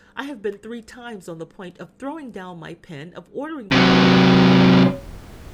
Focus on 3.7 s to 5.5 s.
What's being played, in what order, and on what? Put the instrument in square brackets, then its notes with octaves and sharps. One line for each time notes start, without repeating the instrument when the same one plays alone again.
[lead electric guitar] C3 F#3